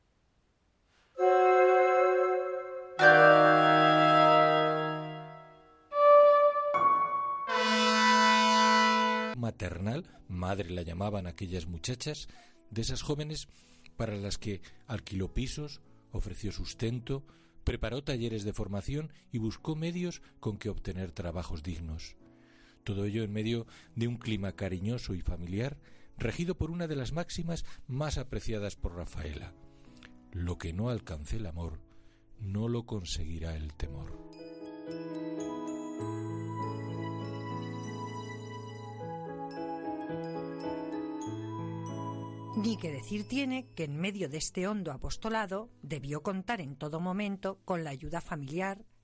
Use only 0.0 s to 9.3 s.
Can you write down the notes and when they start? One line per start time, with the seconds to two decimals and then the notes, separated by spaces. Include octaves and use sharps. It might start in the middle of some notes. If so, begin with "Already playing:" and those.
1.16 F#4 C5 C#5 E6
2.99 D#3 F#4 D5 E5 F5 G6 G#6
5.94 D5
6.74 C#6
7.49 A3 B4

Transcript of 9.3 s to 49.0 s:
maternal, madre la llamaban aquellas muchachas, de esas jóvenes para las que alquiló pisos, ofreció sustento, preparó talleres de formación y buscó medios con que obtener trabajos dignos. Todo ello en medio de un clima cariñoso y familiar, regido por una de las máximas más apreciadas por Rafaela. Lo que no alcance el amor, no lo conseguirá el temor. Ni que decir tiene que en medio de este hondo apostolado debió contar en todo momento con la ayuda familiar